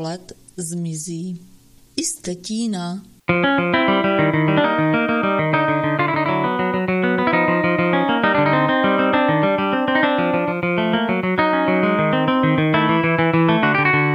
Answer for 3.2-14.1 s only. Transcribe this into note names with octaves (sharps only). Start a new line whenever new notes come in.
F3
C#4
F3
C4 E4
G3
G3
D#3
D#3
G3
D4
A#3 D#4
D#3
A#3
A#3
G3
D#3
D3 D#4
D3
D3
D3 F4
E4
D3 D#4
F#3 E4
B3
F#3
F#3
F#3
B3
B3
E4
F3 D#4
F3
F3
F3
C#4
A#3
G3 D#4
D3 D4
D#4
C4
C4
G3
C4
C4 D4
D#3
G3
G3
C4
C4
D#4
C4 D4
F3
F3
F3
F3
A3
A#3
F#3
F#3
F#3 D#4
C#4
F#3
G#3
D#3
C4
C4
D#3
D#3
A3 E4
E3
E3
E3
E3
A3
D3 F#4
D3 G4
F#4
D3